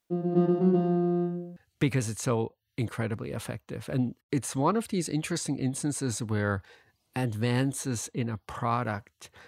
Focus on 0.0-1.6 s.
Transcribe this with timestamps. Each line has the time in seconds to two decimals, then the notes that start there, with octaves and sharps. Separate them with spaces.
0.10 F3
0.23 F3
0.35 F3
0.48 F3
0.60 F#3
0.73 F3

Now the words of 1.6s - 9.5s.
because it's so incredibly effective. And it's one of these interesting instances where advances in a product